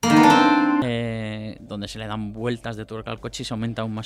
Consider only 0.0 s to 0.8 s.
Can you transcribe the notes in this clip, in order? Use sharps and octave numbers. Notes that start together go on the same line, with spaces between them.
A#3
D#3
B3
D4
C4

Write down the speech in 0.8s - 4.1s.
eh, donde se le dan vueltas de tuerca al coche y se aumenta aún más